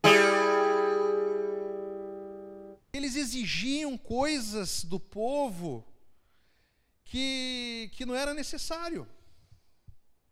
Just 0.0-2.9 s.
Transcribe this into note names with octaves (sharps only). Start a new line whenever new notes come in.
G3 E4 G#4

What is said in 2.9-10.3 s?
eles exigiam coisas do povo que, que não era necessário.